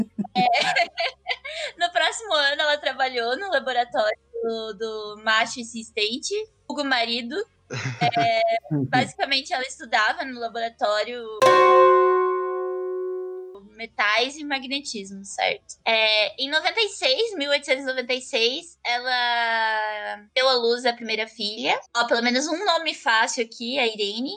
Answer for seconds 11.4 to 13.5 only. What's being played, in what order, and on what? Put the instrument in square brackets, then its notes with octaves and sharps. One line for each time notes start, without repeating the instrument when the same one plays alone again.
[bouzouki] F#4 C5